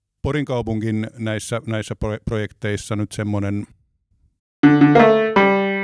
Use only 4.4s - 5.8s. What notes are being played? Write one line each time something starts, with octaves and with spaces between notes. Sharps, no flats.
D3
D3
A#3
A3
G3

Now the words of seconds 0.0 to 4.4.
Porin kaupungin näissä, näissä projekteissa nyt semmoinen,